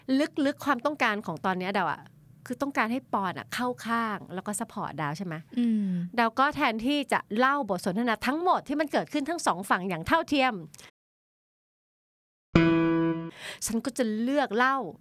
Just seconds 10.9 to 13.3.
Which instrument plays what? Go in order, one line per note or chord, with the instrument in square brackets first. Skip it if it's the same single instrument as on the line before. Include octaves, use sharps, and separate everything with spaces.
[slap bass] E3